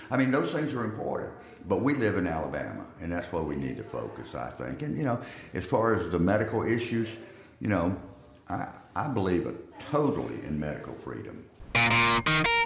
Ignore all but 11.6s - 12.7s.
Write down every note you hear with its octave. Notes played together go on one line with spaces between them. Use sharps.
A#2
A#2
D#3
A#4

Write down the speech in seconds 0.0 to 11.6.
I mean, those things are important, but we live in Alabama, and that's where we need to focus, I think. And, you know, as far as the medical issues, you know, I, I believe totally in medical freedom.